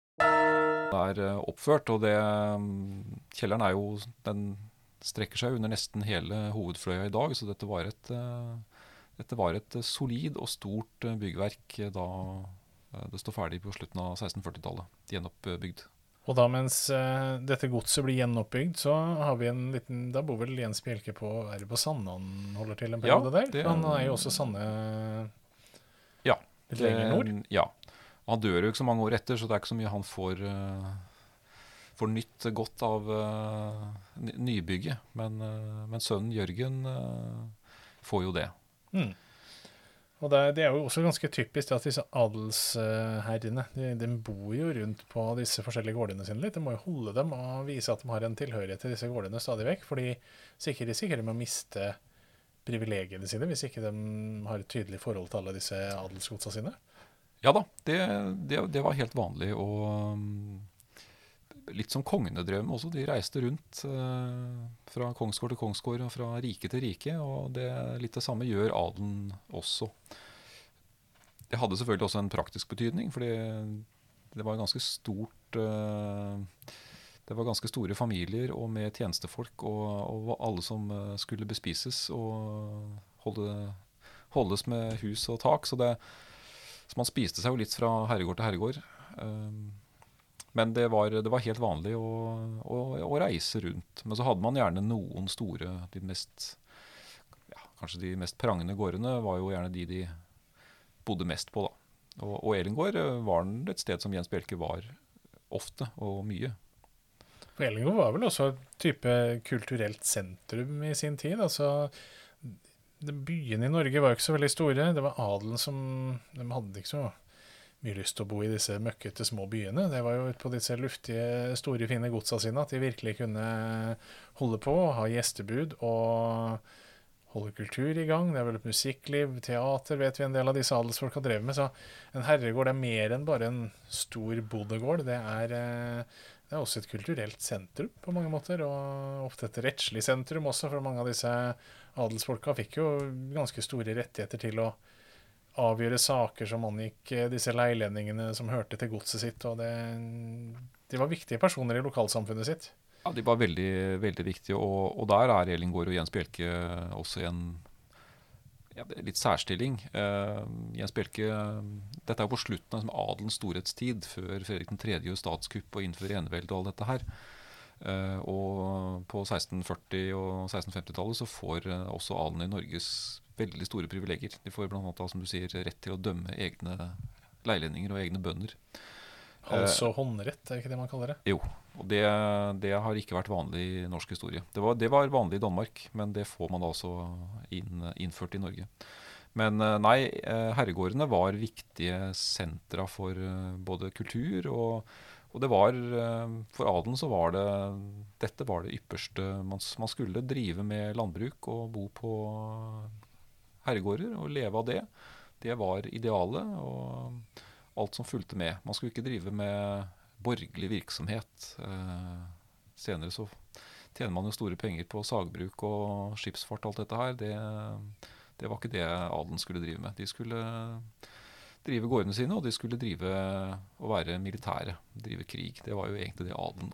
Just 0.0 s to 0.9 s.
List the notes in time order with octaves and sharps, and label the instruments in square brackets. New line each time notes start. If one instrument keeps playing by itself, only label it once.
[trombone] D#3 [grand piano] E5 [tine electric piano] A#5 F6 A6